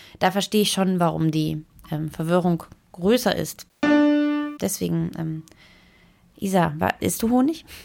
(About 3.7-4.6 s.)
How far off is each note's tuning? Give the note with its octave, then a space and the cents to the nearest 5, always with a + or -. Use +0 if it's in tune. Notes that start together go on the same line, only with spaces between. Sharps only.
D4 +5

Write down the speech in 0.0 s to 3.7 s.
da verstehe ich schon, warum die ähm, Verwirrung größer ist.